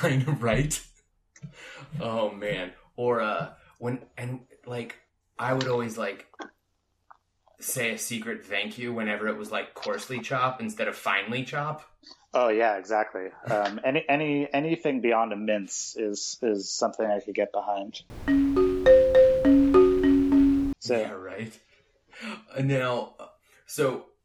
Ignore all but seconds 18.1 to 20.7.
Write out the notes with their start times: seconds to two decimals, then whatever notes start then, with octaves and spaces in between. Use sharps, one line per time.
18.28 C#4
18.56 F#4
18.86 C5
19.15 C5
19.45 C#4
19.74 F#4
20.03 C#4
20.32 C#4